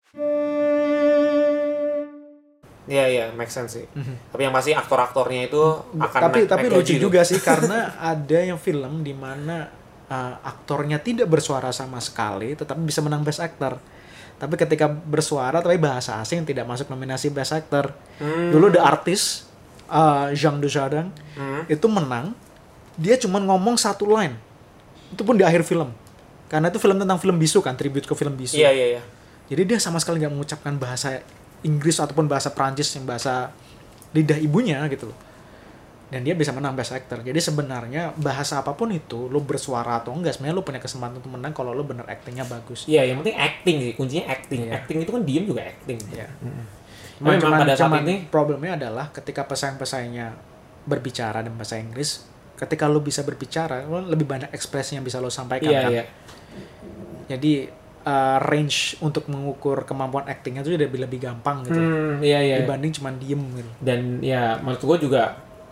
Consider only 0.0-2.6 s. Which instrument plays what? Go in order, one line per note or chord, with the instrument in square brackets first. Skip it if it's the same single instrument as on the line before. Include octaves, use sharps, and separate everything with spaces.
[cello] D4 [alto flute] D5